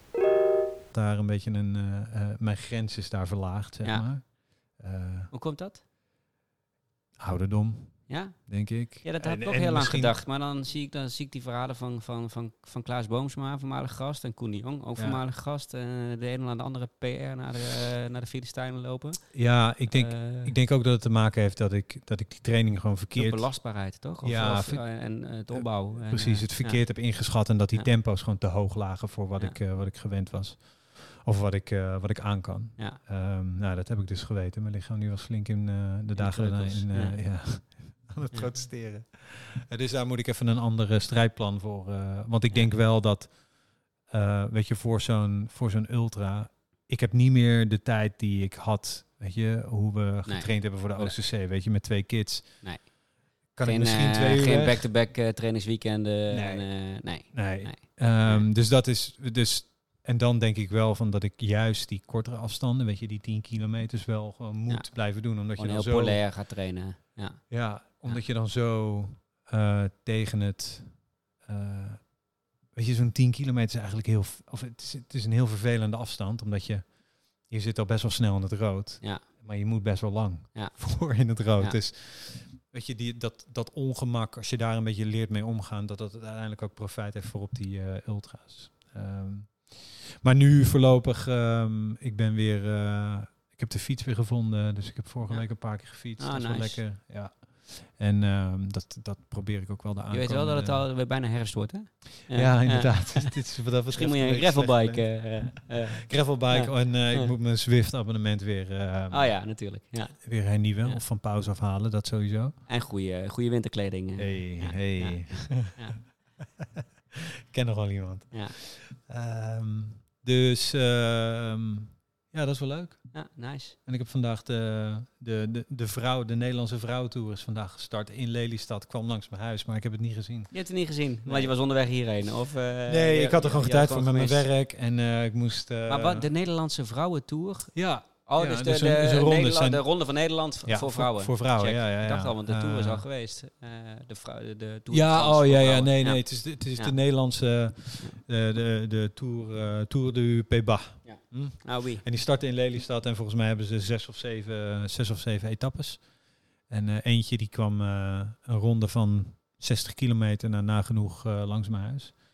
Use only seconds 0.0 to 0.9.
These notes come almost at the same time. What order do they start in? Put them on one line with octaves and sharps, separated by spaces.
A#4 F#4 G4 D#5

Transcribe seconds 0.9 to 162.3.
daar een beetje een, eh, eh, mijn grens is daar verlaagd, zeg maar. Hoe komt dat? ouderdom, Ja, denk ik. ja dat heb En- ik ook heel lang misschien- gedacht. Maar dan zie ik, dan zie ik die verhalen van, van, van, van Klaas Boomsma, voormalig gast. En Koen de Jong, ook Ja. voormalig gast. En de ene na de andere PR naar de, uh, naar de Filistijnen lopen. Ja, ik denk, Eh, ik denk ook dat het te maken heeft dat ik, dat ik die training gewoon de verkeerd... belastbaarheid, toch? Of, Ja, of, ver- eh, en eh, het opbouwen. En, Precies, eh, het verkeerd heb ingeschat en dat die Ja. tempo's gewoon te hoog lagen voor wat, Ja. ik, eh, wat ik gewend was. Of wat ik, eh, wat ik aan kan. Ja, Ehm, nou, dat heb ik dus geweten. Mijn lichaam nu was flink in eh, de dagen daarna in, eh, ja. ja. Aan het protesteren. Eh, dus daar moet ik even een andere strijdplan voor. eh, want ik denk wel dat, eh, weet je, voor zo'n, voor zo'n ultra, ik heb niet meer de tijd die ik had, weet je, hoe we Nee. getraind hebben voor de Nee. OCC, weet je, met twee kids. Nee. Kan geen, ik misschien eh, twee uur geen back-to-back eh, trainingsweekenden. Nee. En, eh, nee. Nee. Nee. Ehm, dus dat is, dus, en dan denk ik wel van dat ik juist die kortere afstanden, weet je, die 10 kilometers wel gewoon moet Ja. blijven doen. Omdat Gewoon je heel dan zo, polair gaat trainen. Ja. Ja, omdat je dan zo eh, tegen het. eh, weet je, zo'n 10 kilometer is eigenlijk heel. Of het is, het is een heel vervelende afstand, omdat je. Je zit al best wel snel in het rood. Ja. Maar je moet best wel lang Ja. voor in het rood. Ja. Dus weet je, die, dat, dat ongemak, als je daar een beetje leert mee omgaan, dat dat uiteindelijk ook profijt heeft voor op die eh, ultra's. Ehm, maar nu voorlopig, ehm, ik ben weer. Ik heb de fiets weer gevonden, dus ik heb vorige Ja. week een paar keer gefietst. Ah, dat is wel lekker. Ja. En ehm, dat, dat probeer ik ook wel de Je weet wel dat het aankomende- alweer bijna herfst wordt, hè? Ja, inderdaad. Dit is wat dat Misschien moet je een gravelbike... eh, Gravelbike Ja. en ik moet mijn Zwift abonnement weer, oh ja, natuurlijk. Ja. weer hernieuwen of van pauze afhalen, dat sowieso. En goede, goede winterkleding. Hey, hey. ik ken nog wel iemand. Ja. Ehm, dus ehm, ja, dat is wel leuk. Ja, nice. En ik heb vandaag de, de, de, de vrouw, de Nederlandse vrouwentour is vandaag gestart in Lelystad. Kwam langs mijn huis, maar ik heb het niet gezien. Je hebt het niet gezien, want je was onderweg hierheen. Of, eh, nee, je- ik had er gewoon tijd voor met mijn werk en eh, ik moest. eh, Maar wat, de Nederlandse vrouwentour? Ja, Oh, Ja, dus de, dus de, een ronde zijn- de ronde van Nederland voor vrouwen. Voor, vrouwen, Check. ja, ja. Ik dacht al, want de tour is Eh, al geweest. Eh, de, vrou- de, de Tour de Ja, oh voor ja, ja, nee, nee. Het is de, het is de Nederlandse de, de, de Tour, eh, Tour du Pays-Bas. Ja. Hm? Ah, oui. En die starten in Lelystad en volgens mij hebben ze zes of zeven, zes of zeven etappes. En eh, eentje die kwam eh, een ronde van 60 kilometer naar nagenoeg eh, langs mijn huis.